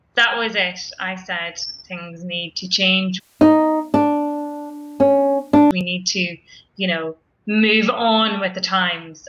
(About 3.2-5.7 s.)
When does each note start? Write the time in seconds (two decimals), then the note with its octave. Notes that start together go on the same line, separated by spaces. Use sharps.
3.41 D#4
3.94 D4
5.00 C#4
5.53 D4